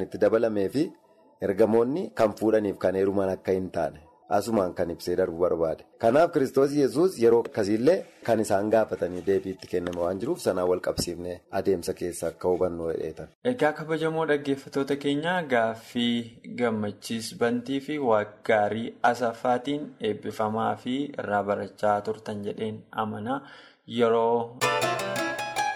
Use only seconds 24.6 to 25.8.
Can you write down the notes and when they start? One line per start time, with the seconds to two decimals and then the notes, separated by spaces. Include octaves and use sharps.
24.62 D4 A4 B4 F5
24.82 F#3 E4 F4
24.99 G3
25.16 C#4 E4
25.39 G#5
25.56 G5 G#5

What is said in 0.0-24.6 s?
itti dabalamee fi ergamoonni kan fuudhaniif kan heeruman akka hin taane asumaan kan ibsee darbu barbaade. Kanaaf kiristoos yesus yeroo akkasiillee kan isaan gaafatanii deebii itti kenname waan jiruuf sanaan wal qabsiifnee adeemsa keessa akka hubannu hedheetan. Egaa kabajamoo dhaggeeffattoota keenya gaaffii gammachiis bantii fi waaggaarii asaffaatiin eebbifamaa fi irraa barachaa turtan jedheen amana. Yeroo